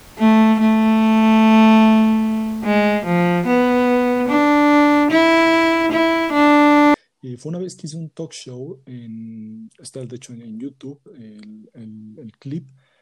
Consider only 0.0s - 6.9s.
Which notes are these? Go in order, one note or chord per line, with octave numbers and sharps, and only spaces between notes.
A3
A3
G#3
F3
B3
D4
E4
E4
D4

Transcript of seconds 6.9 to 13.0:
Y fue una vez que hice un talk show, en, está de hecho en, YouTube, el, el, el clip,